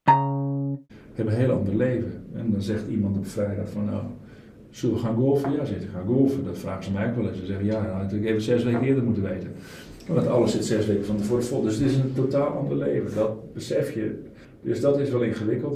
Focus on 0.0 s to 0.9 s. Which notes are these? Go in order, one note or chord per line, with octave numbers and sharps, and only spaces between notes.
C#3 A#5